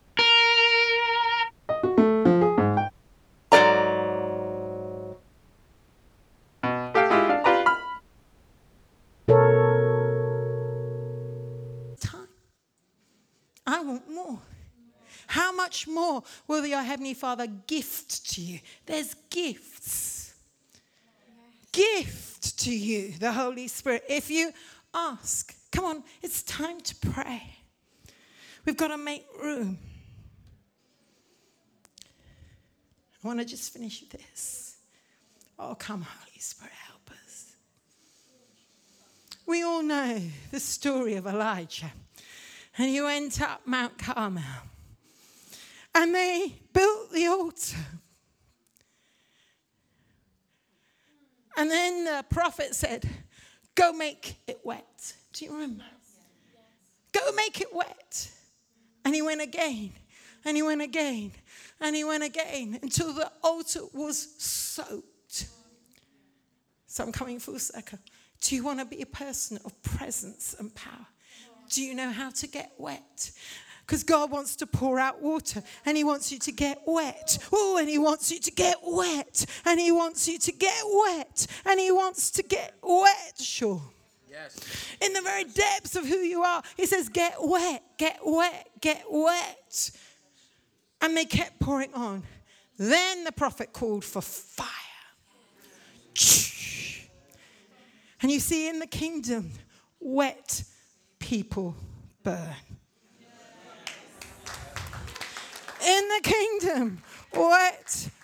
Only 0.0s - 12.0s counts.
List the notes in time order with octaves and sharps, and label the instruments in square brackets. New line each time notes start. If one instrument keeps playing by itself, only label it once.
[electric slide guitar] A#4
[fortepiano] D#5
F#4
A3
F3
G#4
G#2
G5
[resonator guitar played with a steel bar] G#2 F#3 B4 D5 A#5
[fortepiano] B2
A3 G4 A4 F5 G5
G#3 E4 F4 G4
D4 F5
F4 G4 B4 D5 A#5
B5 F6
[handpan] B2 A4 A#4 C#5